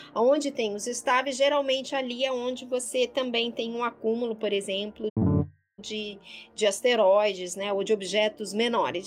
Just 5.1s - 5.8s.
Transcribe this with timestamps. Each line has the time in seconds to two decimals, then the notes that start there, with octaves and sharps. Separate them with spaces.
5.17 A2
5.22 F#2
5.26 D3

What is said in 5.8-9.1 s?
de, de asteroides, né? Ou de objetos menores.